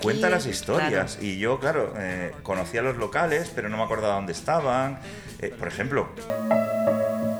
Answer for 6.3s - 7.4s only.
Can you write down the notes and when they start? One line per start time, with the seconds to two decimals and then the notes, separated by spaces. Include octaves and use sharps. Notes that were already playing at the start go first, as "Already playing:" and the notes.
Already playing: A2 C#5 D#5
6.51 A2 D5 E5
6.87 A2 C#5 D#5
7.22 A2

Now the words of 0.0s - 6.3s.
cuenta las historias. claro. Y yo, claro, eh, conocía los locales, pero no me acordaba dónde estaban. Eh, por ejemplo,